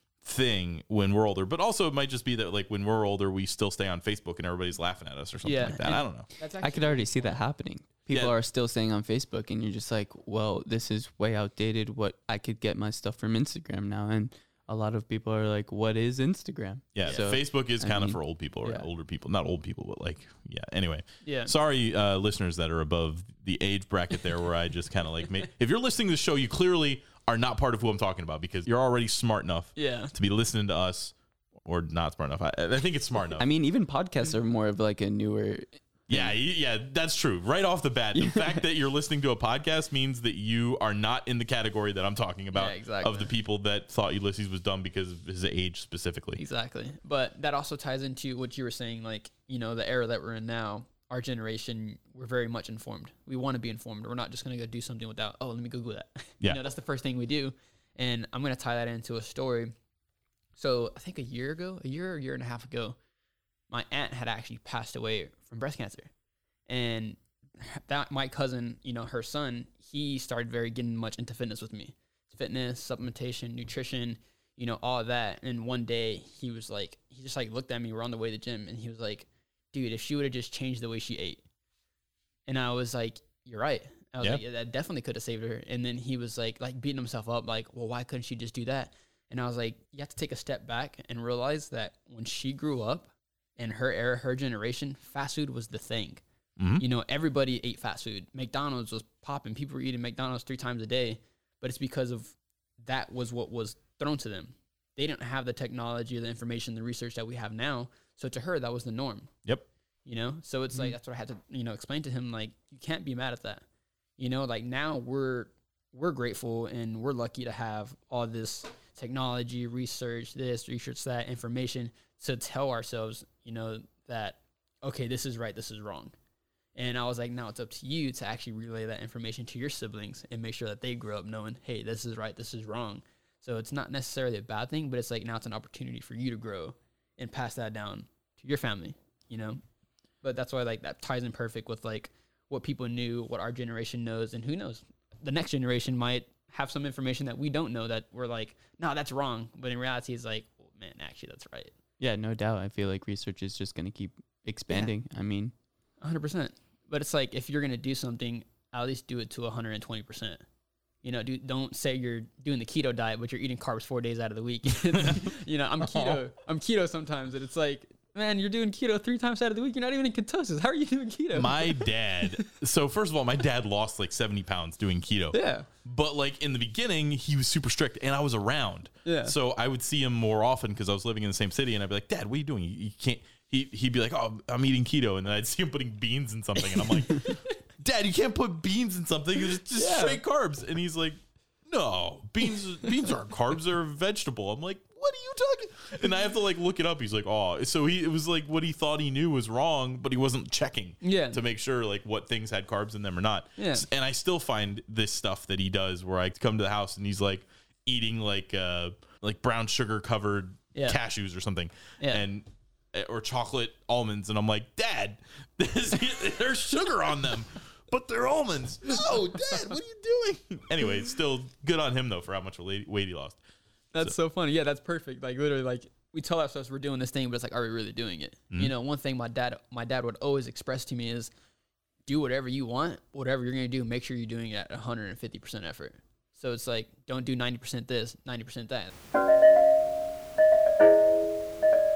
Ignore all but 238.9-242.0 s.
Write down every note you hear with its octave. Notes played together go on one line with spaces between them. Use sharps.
C#4 F#4 B4 D5
D#5
D#5
F5
D#5
E5
D5
E4 G#4 C5 D#5
D#5
D5